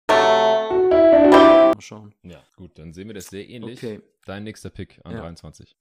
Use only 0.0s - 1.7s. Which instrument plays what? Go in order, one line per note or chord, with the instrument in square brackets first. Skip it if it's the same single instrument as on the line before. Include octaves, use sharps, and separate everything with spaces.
[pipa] C3 F#3 A3 [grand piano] A4
[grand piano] F#4
E4
D4
F#4
[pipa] G3 C4 G4 [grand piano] E4